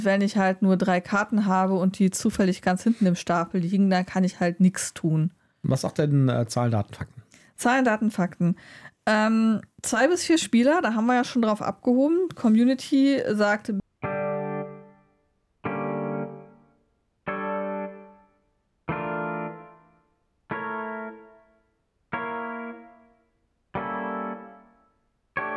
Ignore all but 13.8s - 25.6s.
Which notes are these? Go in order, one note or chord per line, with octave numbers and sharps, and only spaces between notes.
D3 G3 D4 G4
D3 G3 A#3 C#4 G4
G3 D4 A4 C#5
E3 A3 D4 F4 A#4
A3 E4 A#4 C#5
A#3 E4 A#4 C#5
G3 A#3 C#4 E4 A4
A3 D4 G4 C#5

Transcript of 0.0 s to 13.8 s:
wenn ich halt nur drei Karten habe und die zufällig ganz hinten im Stapel liegen, dann kann ich halt nichts tun. Was sagt denn äh, Zahlen, Daten, Fakten? Zahlen, Daten, Fakten. Ähm, zwei bis vier Spieler, da haben wir ja schon drauf abgehoben. Community sagt